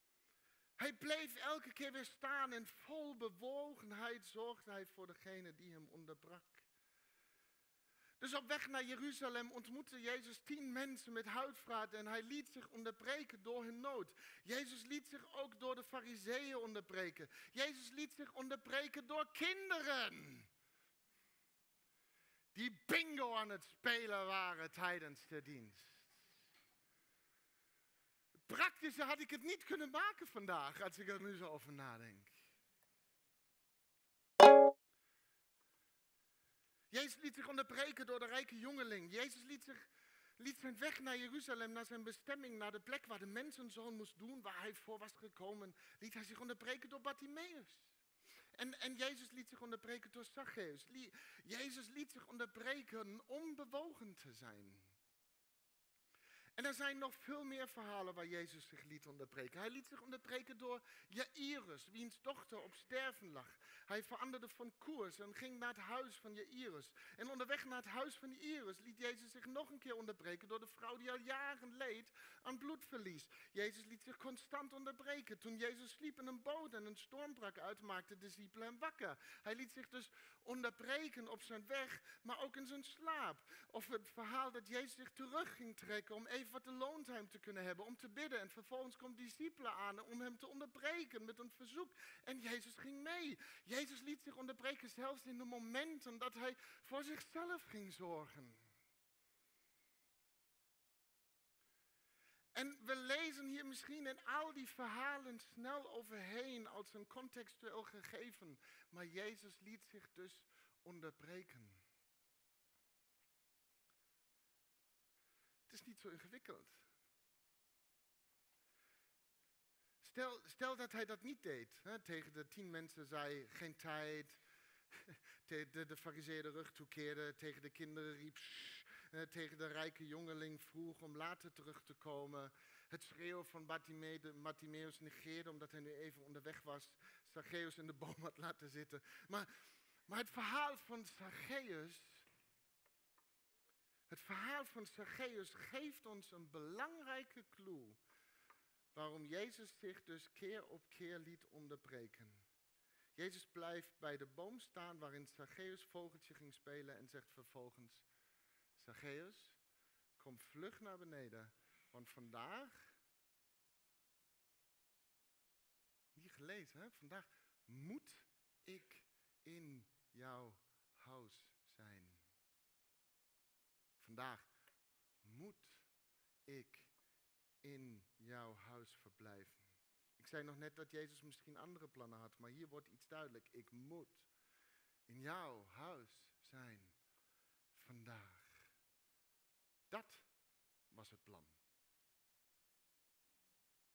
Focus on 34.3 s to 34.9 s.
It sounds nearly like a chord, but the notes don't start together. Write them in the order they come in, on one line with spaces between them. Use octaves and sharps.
D5 G#4 C#4